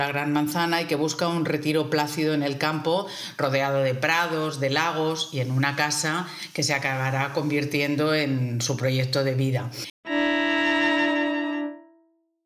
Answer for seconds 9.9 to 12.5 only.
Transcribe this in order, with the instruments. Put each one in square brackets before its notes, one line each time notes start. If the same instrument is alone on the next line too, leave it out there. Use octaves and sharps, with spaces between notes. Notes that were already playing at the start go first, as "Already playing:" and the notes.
[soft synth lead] D4 [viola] E4 A#5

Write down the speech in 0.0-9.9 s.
la Gran Manzana, y que busca un retiro plácido en el campo, rodeado de prados, de lagos y en una casa que se acabará convirtiendo en su proyecto de vida.